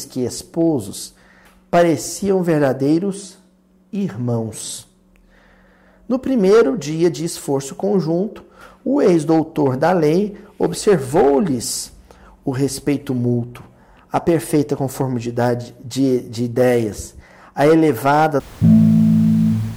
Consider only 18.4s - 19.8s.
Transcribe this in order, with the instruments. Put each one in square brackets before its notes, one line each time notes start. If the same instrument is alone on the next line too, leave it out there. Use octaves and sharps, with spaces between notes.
[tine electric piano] A2 E3 A3